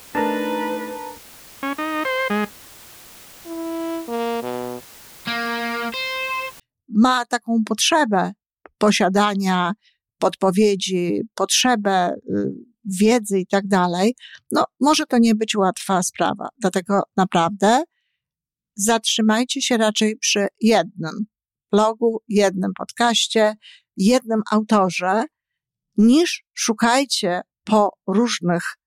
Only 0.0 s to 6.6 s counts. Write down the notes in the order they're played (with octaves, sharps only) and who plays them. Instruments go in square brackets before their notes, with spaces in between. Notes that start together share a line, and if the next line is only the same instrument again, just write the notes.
[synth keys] A3 D#4 [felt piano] D4 A#4 [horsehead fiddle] B4 [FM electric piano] A5 A#5
[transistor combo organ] C#4
D#4
C5
G#3
[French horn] E4
A#3
B2
[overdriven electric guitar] A#3
C5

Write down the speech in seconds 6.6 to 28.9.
ma taką potrzebę posiadania podpowiedzi, potrzebę y, wiedzy i tak dalej, no może to nie być łatwa sprawa. Dlatego naprawdę zatrzymajcie się raczej przy jednym blogu, jednym podcaście, jednym autorze, niż szukajcie po różnych